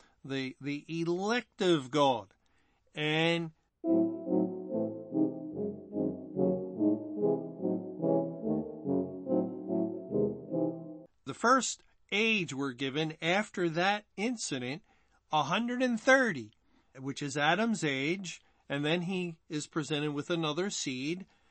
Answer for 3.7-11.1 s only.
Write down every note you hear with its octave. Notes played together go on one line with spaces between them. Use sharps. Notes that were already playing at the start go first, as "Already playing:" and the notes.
A2 F#3 C4 E4
A2 F#3 C4 D#4
A2 E3 A3 C4
C3 E3 G#3 D#4
F#2 C#3 G#3
F#2 D#3 G#3 C4 D#4
D#2 C#3 F#3
A2 G#3 D#4
C3 E3 G#3
A2 F#3 C4 D#4
C3 E3 G#3 C#4
D#2 D#3 A3
F#2 C#3 F#3
A2 F#3 C4 D#4
A2 F#3 C#4 E4
E2 C3 D#3 G#3
C3 E3 C4 D#4